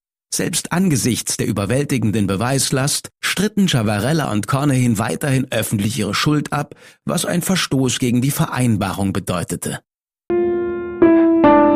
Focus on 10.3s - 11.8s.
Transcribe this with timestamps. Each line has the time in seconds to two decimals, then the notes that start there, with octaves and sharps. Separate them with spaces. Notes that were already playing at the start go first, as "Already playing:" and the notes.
Already playing: F4
11.02 E4
11.44 D4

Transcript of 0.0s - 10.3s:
Selbst angesichts der überwältigenden Beweislast stritten Chavarella und Cornehin weiterhin öffentlich ihre Schuld ab, was ein Verstoß gegen die Vereinbarung bedeutete.